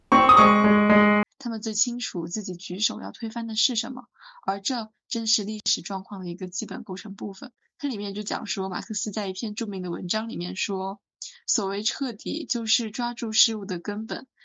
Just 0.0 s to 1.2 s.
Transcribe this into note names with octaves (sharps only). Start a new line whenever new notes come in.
C4 C#6
D#6
G#3 C#6
G#3
G#3